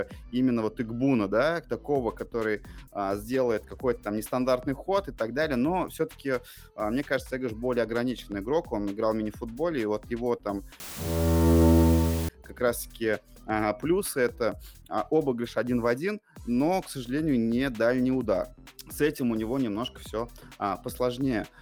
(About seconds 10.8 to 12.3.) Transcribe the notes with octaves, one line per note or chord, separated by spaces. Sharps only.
E2